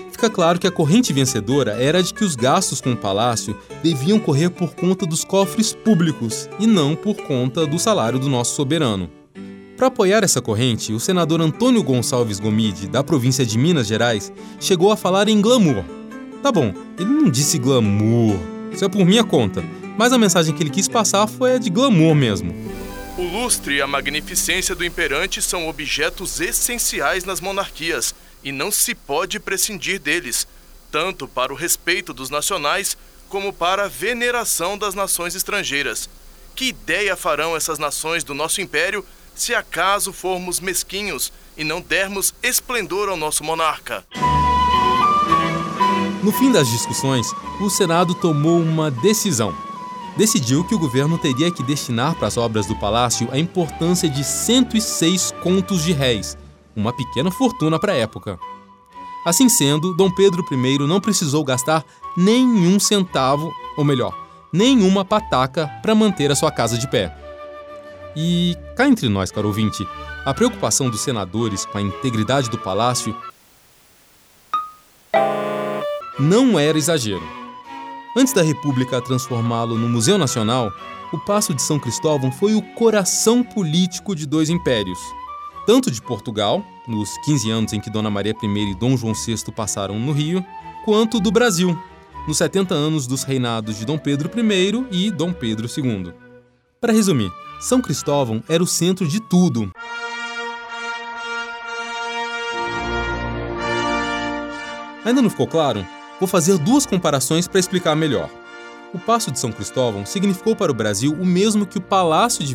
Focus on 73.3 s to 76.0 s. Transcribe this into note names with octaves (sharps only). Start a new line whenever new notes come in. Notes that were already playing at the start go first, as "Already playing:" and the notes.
D#6
D3 F3 G#3 E5 G5
D5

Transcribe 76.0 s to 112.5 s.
não era exagero. Antes da República transformá-lo no Museu Nacional, o Paço de São Cristóvão foi o coração político de dois impérios. Tanto de Portugal, nos 15 anos em que Dona Maria I e Dom João VI passaram no Rio, quanto do Brasil, nos 70 anos dos reinados de Dom Pedro I e Dom Pedro II. Para resumir, São Cristóvão era o centro de tudo. Ainda não ficou claro? Vou fazer duas comparações para explicar melhor. O Paço de São Cristóvão significou para o Brasil o mesmo que o Palácio de